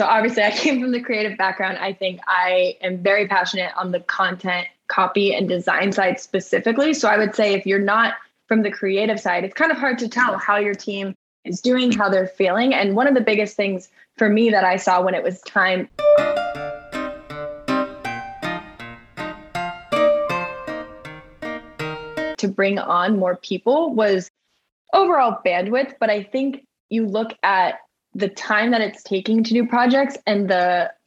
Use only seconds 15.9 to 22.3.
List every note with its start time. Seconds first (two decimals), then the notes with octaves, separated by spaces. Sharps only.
15.99 D5
16.18 G#3 D4 F4 D#5
16.36 F5
16.55 D3 F5
16.92 G3 C4 D#4
17.30 D3
17.68 G3 C4 D#4
18.04 A#2 G5
18.42 F3 G#3 D#4
18.79 A#2
19.17 F3 G#3 D#4
19.55 F3 F5
19.92 A#3 D#4 D5
20.29 F3 C5
20.67 A#3 D#4
21.05 D#3
21.42 A#3 D#4
21.79 D#3 A#4
22.17 D#4